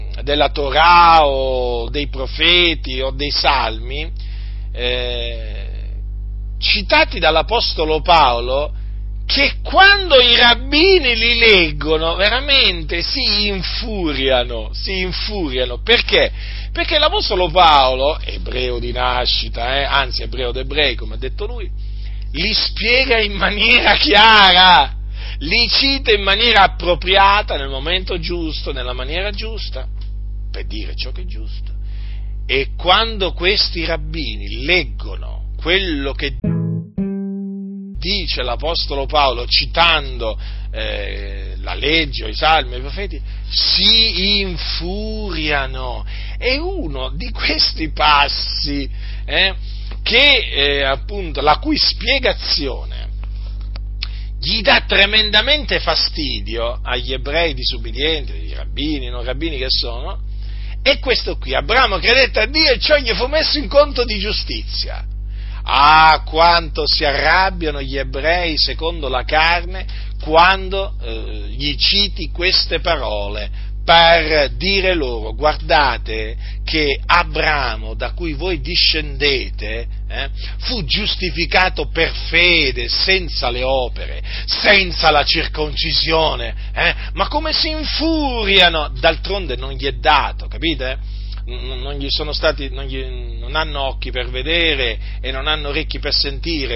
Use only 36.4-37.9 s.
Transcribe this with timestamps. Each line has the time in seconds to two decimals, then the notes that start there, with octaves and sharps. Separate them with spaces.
36.44 A2 E3 G#3
36.98 G3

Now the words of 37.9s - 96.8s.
dice l'Apostolo Paolo citando eh, la legge, i salmi, i profeti, si infuriano. E uno di questi passi, eh, che, eh, appunto, la cui spiegazione gli dà tremendamente fastidio agli ebrei disubbidienti, agli rabbini, non rabbini che sono, è questo qui. Abramo credette a Dio e ciò gli fu messo in conto di giustizia. Ah, quanto si arrabbiano gli ebrei secondo la carne quando eh, gli citi queste parole, per dire loro guardate che Abramo da cui voi discendete eh, fu giustificato per fede, senza le opere, senza la circoncisione, eh? ma come si infuriano, d'altronde non gli è dato, capite? Non gli sono stati, non, gli, non, hanno occhi per vedere e non hanno orecchi per sentire,